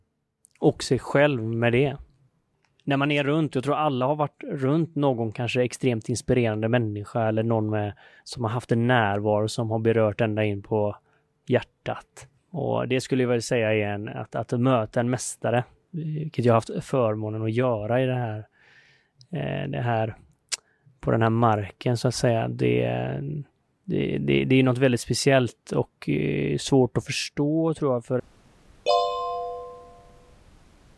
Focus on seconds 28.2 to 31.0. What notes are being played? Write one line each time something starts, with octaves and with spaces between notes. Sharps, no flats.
B4 D5 F5 C6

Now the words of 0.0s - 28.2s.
och sig själv med det. När man är runt, jag tror alla har varit runt någon kanske extremt inspirerande människa eller någon med, som har haft en närvaro som har berört ända in på hjärtat. Och det skulle jag väl säga är en, att, att möta en mästare, vilket jag har haft förmånen att göra i det här, eh, det här på den här marken så att säga. Det, det, det, det är något väldigt speciellt och eh, svårt att förstå tror jag för